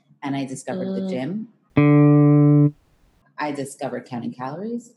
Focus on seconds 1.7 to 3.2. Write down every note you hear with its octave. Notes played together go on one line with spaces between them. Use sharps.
D3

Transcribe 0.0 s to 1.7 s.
And I discovered the Mm. gym.